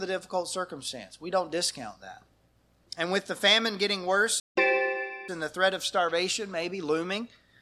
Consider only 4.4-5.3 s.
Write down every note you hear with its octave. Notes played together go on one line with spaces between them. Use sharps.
G4 C5 A6 D7 E7